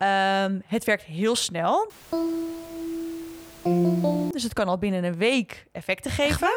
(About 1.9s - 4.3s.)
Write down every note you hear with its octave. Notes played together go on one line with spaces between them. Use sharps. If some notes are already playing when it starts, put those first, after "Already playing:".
E4
F3 F4
E4
D4